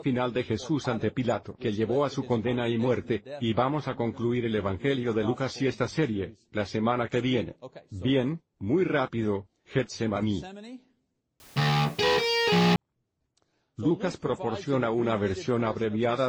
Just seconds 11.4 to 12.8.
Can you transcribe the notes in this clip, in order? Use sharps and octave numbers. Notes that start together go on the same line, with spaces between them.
D2
G#4 B4
A#4
F3 G#4